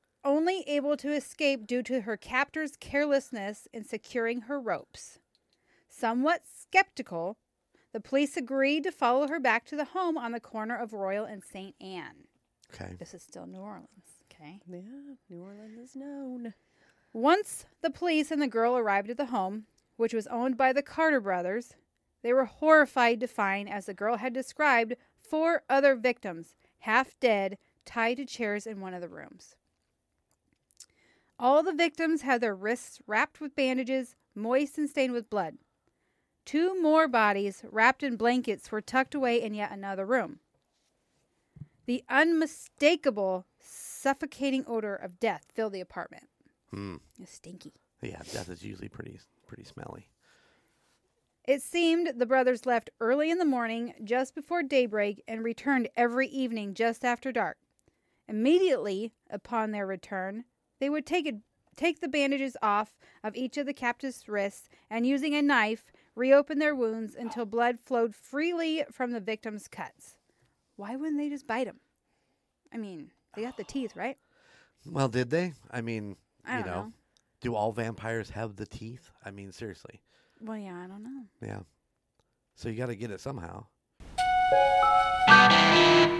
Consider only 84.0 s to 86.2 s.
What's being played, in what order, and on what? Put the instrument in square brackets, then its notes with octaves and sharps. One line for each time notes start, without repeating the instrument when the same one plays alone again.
[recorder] F#5
[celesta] C#5 [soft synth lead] G#5
[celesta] E6
[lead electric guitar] B1 B3 [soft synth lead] G3 [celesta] A5 D6 G6
[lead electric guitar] E3 C4
[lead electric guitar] D#3 E4 [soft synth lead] F4